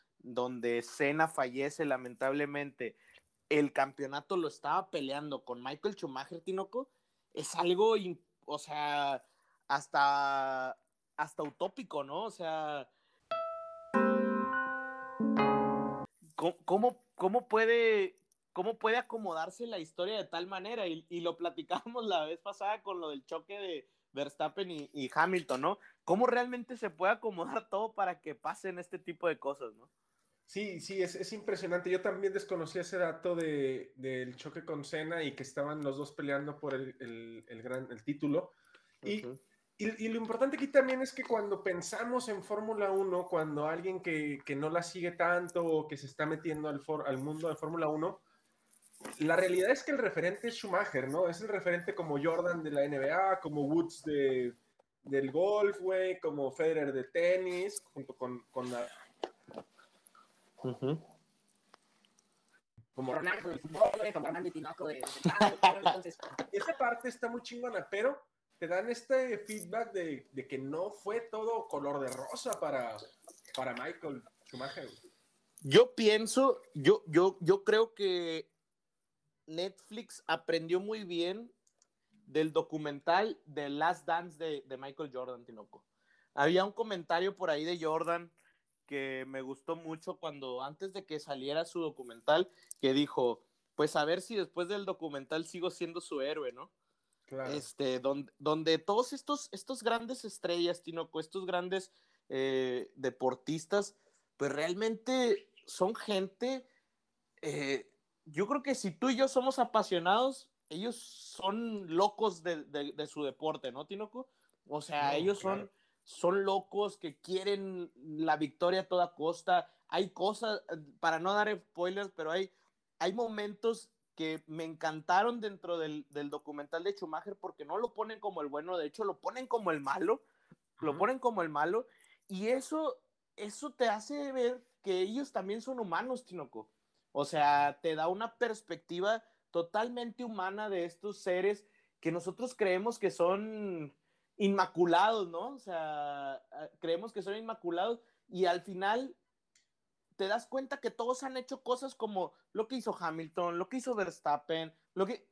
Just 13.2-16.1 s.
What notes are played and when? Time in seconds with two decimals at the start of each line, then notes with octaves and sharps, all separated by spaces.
13.31 E5
13.94 G#3 A#3 C4 G4 B4
14.53 F#6
15.20 A3 C#4
15.37 D2 C#3 G#4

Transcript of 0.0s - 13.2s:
donde Senna fallece lamentablemente, el campeonato lo estaba peleando con Michael Schumacher, Tinoco, es algo, o sea, hasta, hasta utópico, ¿no? O sea,